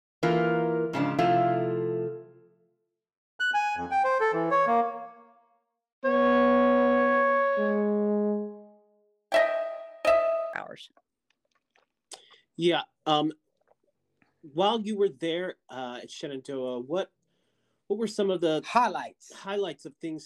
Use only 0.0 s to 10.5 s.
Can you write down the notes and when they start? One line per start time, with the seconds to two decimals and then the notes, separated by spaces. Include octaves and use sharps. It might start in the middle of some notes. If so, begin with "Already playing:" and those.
0.23 E3 A#3 F4 A#4
0.93 G#2 C#3 F3 D4
1.19 C3 F3 A3 E4 F4
3.40 F#6
3.54 G#5
3.77 F2
3.91 G5
4.04 C5
4.20 A4
4.33 E3
4.51 C#5
4.67 A#3
6.05 B3 C#5
7.58 G#3
9.32 D#5 E5 G5
10.05 D#5 E5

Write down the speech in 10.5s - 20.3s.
hours. Yeah. Um, while you were there uh, at Shenandoah, what what were some of the highlights highlights of things